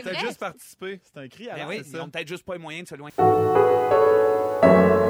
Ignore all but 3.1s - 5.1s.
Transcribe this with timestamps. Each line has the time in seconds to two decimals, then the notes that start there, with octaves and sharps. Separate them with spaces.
3.18 A1 G#2 E3 F#4 A4
3.55 G#4 B4
3.91 A4 C#5
4.62 F#1 F#2 E3 A3 C#5 E5